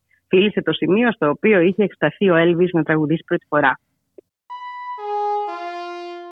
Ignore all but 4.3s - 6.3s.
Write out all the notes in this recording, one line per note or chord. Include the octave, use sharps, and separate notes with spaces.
B5
G#4
F4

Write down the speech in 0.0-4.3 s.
Φίλησε το σημείο στο οποίο είχε σταθεί ο Έλβις να τραγουδήσει πρώτη φορά.